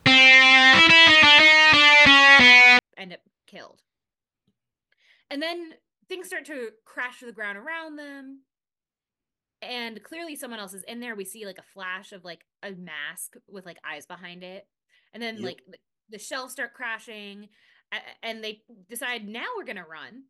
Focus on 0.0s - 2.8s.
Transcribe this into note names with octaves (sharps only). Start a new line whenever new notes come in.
C4
E4
E4
D#4
D4
D#4
D4
C#4
B3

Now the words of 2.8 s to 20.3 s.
end up killed. And then things start to crash to the ground around them. And clearly someone else is in there. We see like a flash of like a mask with like eyes behind it. And then Yep. like the, shelves start crashing and they decide now we're gonna run.